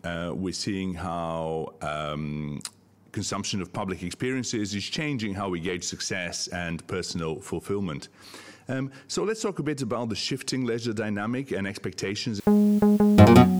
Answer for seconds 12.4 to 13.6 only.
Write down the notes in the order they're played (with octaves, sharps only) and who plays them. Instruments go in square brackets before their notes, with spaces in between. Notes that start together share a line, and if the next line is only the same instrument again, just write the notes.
[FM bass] G#3
G#3
G#3
[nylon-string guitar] G#2 [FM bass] F#3
[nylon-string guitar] A#2
B2